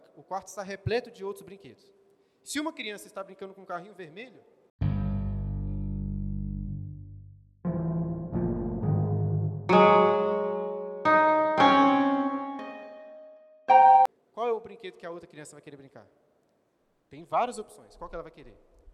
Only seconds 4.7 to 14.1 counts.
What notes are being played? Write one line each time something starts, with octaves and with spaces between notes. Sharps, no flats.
G1 G2
D1 E3 F3
G1 D2 A#2 F3
G#2 D3 D#3 G#3
F#3 G#3
D#4
C4 C#4
D#5
C5 G5 A#5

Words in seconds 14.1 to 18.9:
qual é o brinquedo que a outra criança vai querer brincar? Tem várias opções. Qual que ela vai querer?